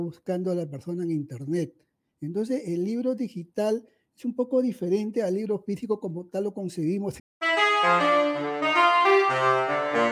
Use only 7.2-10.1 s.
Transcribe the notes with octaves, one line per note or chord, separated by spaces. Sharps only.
E4
G#4
F3
D4
D3
D#4
F4
G4
C3
D3
A#2